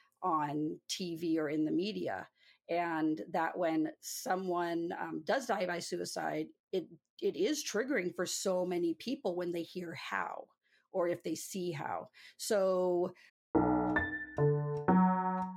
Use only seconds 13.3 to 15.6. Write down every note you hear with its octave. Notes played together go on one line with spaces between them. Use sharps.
B1
A6
D3
F#3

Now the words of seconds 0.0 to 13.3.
on TV or in the media. And that when someone um, does die by suicide it it is triggering for so many people when they hear how or if they see how so